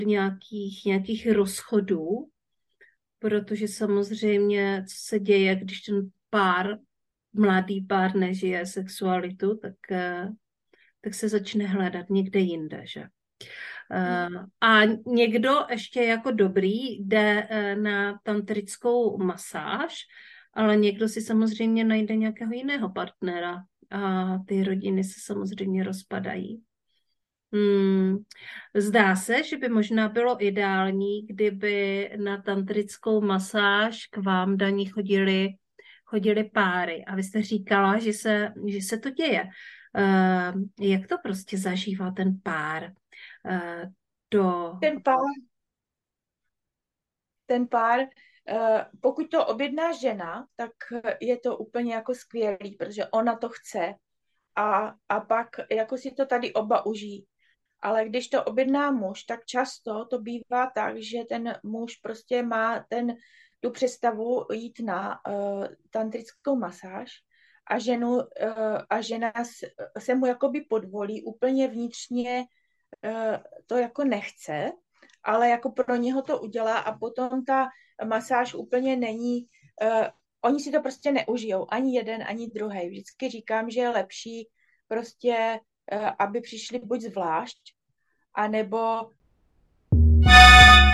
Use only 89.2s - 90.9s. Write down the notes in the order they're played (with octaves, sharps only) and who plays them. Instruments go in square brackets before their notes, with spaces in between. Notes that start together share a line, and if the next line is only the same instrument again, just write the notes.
[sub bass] D#2
[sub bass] C2 [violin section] F#5 D#6 A6
[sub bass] C#2